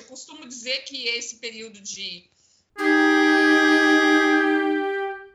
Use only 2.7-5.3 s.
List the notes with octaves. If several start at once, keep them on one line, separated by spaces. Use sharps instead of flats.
D#4 G4 G#4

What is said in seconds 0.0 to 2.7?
Eu costumo dizer que esse período de